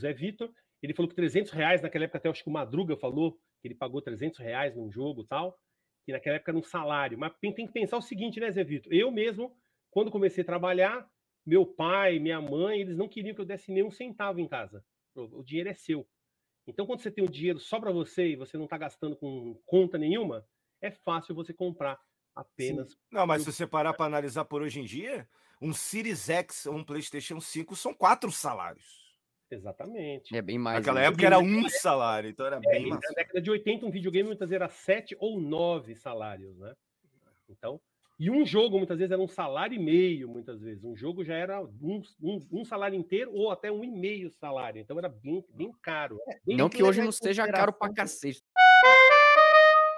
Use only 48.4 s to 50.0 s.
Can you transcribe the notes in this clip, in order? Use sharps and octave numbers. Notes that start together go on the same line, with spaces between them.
F#5
C5
D5
D#5
D#5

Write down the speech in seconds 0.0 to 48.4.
Zé Vitor. Ele falou que 300 reais, naquela época, até acho que o Madruga falou que ele pagou 300 reais num jogo e tal, que naquela época era um salário. Mas tem, tem que pensar o seguinte, né, Zé Vitor? Eu mesmo, quando comecei a trabalhar, meu pai, minha mãe, eles não queriam que eu desse nenhum centavo em casa. O, dinheiro é seu. Então, quando você tem o dinheiro só para você e você não está gastando com conta nenhuma, é fácil você comprar apenas. Não, mas se você parar para analisar por hoje em dia, um Series X ou um PlayStation 5 são quatro salários. Exatamente. É bem mais. Naquela né? época era um salário, então era É, bem e mais. na década de 80, um videogame muitas vezes era sete ou nove salários, né? Então, e um jogo muitas vezes era um salário e meio, muitas vezes. Um jogo já era um, um, um salário inteiro ou até um e meio salário. Então era bem, bem caro. Bem Não que que hoje não em esteja caro pra cacete